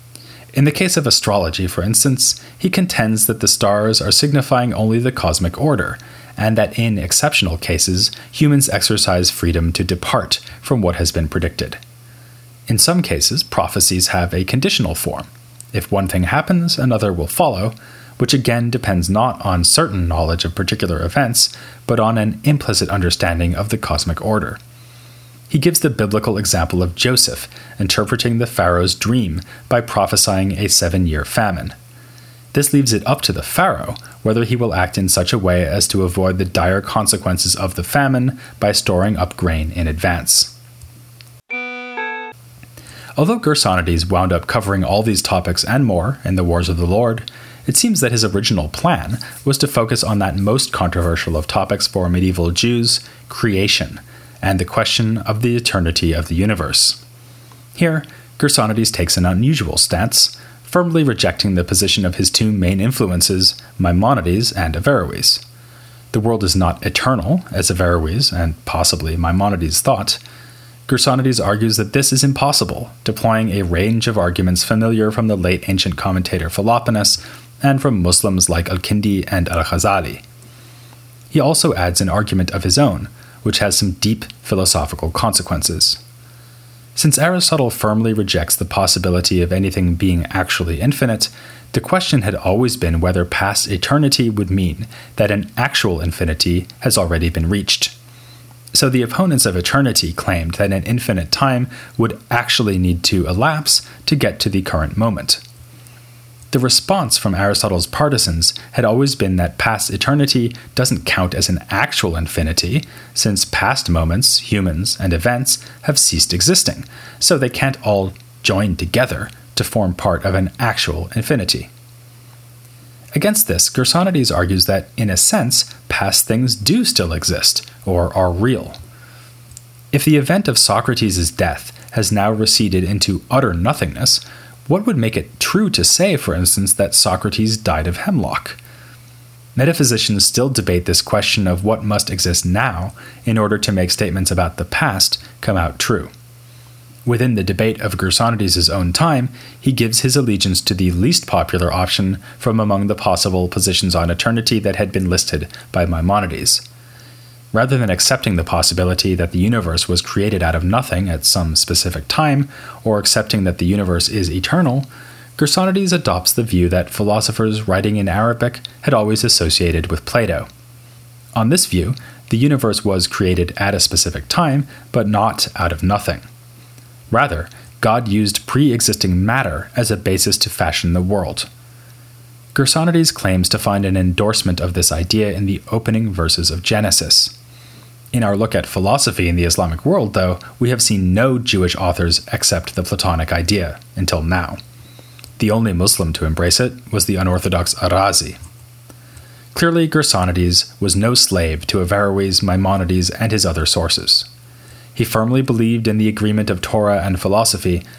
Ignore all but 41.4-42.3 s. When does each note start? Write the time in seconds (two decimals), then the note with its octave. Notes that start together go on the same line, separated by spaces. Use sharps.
41.51 B3 D7
41.97 A4 G#6 E7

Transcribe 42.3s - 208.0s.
Although Gersonides wound up covering all these topics and more in the Wars of the Lord, it seems that his original plan was to focus on that most controversial of topics for medieval Jews creation, and the question of the eternity of the universe. Here, Gersonides takes an unusual stance, firmly rejecting the position of his two main influences, Maimonides and Averroes. The world is not eternal, as Averroes and possibly Maimonides thought. Gersonides argues that this is impossible, deploying a range of arguments familiar from the late ancient commentator Philoponus and from Muslims like Al Kindi and Al Ghazali. He also adds an argument of his own, which has some deep philosophical consequences. Since Aristotle firmly rejects the possibility of anything being actually infinite, the question had always been whether past eternity would mean that an actual infinity has already been reached. So the opponents of eternity claimed that an infinite time would actually need to elapse to get to the current moment. The response from Aristotle's partisans had always been that past eternity doesn't count as an actual infinity, since past moments, humans, and events have ceased existing, so they can't all join together to form part of an actual infinity. Against this, Gersonides argues that, in a sense, past things do still exist, or are real. If the event of Socrates' death has now receded into utter nothingness, what would make it true to say, for instance, that Socrates died of hemlock? Metaphysicians still debate this question of what must exist now in order to make statements about the past come out true. Within the debate of Gersonides' own time, he gives his allegiance to the least popular option from among the possible positions on eternity that had been listed by Maimonides rather than accepting the possibility that the universe was created out of nothing at some specific time, or accepting that the universe is eternal, Gersonides adopts the view that philosophers writing in Arabic had always associated with Plato. On this view, the universe was created at a specific time, but not out of nothing. Rather, God used pre existing matter as a basis to fashion the world. Gersonides claims to find an endorsement of this idea in the opening verses of Genesis. In our look at philosophy in the Islamic world, though, we have seen no Jewish authors accept the Platonic idea until now. The only Muslim to embrace it was the unorthodox Arazi. Clearly, Gersonides was no slave to Averroes, Maimonides, and his other sources. He firmly believed in the agreement of Torah and philosophy,